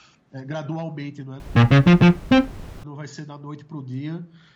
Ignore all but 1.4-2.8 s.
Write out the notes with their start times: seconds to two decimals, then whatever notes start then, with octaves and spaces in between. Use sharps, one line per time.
1.56 A#2
1.71 C#3
1.87 F3
2.02 F3
2.32 C4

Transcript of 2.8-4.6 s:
não vai ser da noite para o dia,